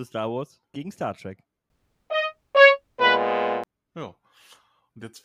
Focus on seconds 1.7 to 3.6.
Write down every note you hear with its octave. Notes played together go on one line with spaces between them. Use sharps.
D#5
C#5
A#2 G#3 B3 B4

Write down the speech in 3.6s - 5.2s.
Ja. Und jetzt